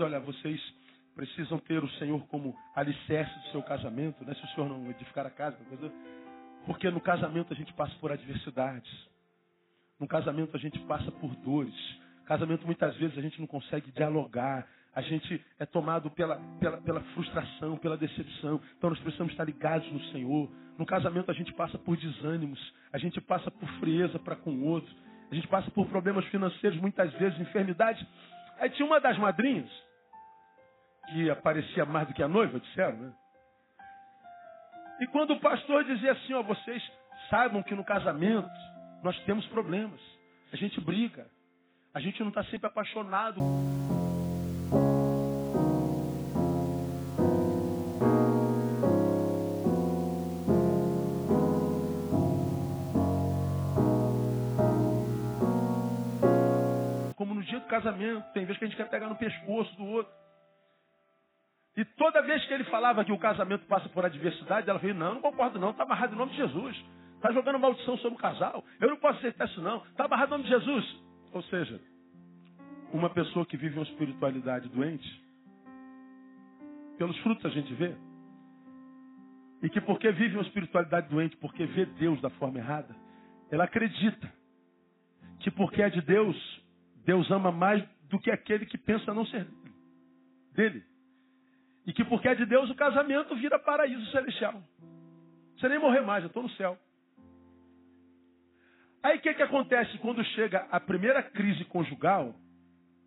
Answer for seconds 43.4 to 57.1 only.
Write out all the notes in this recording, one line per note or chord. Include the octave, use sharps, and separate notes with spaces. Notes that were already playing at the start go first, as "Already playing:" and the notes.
Already playing: C#2 C#3 F#3 C#4
F1 F2 F3
C#2 C#3 G#3 C#4
D#2 C#3 F#3 B3 D#4
F2 C#3 F3
G#1 F#2 F3 B3 D#4
B2 A#3 D#4 G#4
G#2 F3 G#3 C#4
F2 F3 B3 F#4
F#1 F#2 F3 G#3
F2 D#3 G#3 B3
G#1 F#2 C#3 F3
F#1 F#2 C#3
B1 B2 G#3 D#4
B1 A#2 G#3 D#4
B2 F#3 A#3
B2 F#3 C#4 F4 G#4